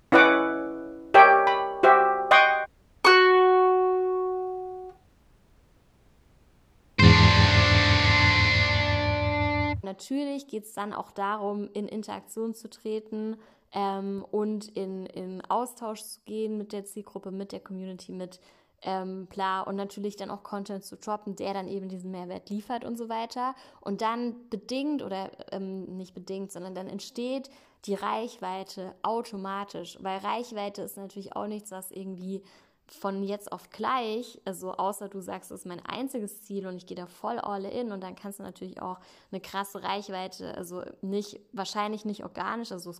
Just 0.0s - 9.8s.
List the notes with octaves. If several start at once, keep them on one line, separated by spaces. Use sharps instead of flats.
C#4 E4 B4 D#5 F#5 D6
G4 A#4 C#5 D#5 E5 G5
B5
F#4 G4 C5 E5
D#5 F#5 G5 C6 C#6 D#6
F#4 C#6
E2 G#2 D4 C5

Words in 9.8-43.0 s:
natürlich geht es dann auch darum, in Interaktion zu treten ähm, und in, in Austausch zu gehen mit der Zielgruppe, mit der Community, mit ähm, bla und natürlich dann auch Content zu droppen, der dann eben diesen Mehrwert liefert und so weiter. Und dann bedingt oder ähm, nicht bedingt, sondern dann entsteht die Reichweite automatisch, weil Reichweite ist natürlich auch nichts, was irgendwie von jetzt auf gleich, also außer du sagst, das ist mein einziges Ziel und ich gehe da voll all in und dann kannst du natürlich auch eine krasse Reichweite, also nicht, wahrscheinlich nicht organisch, also es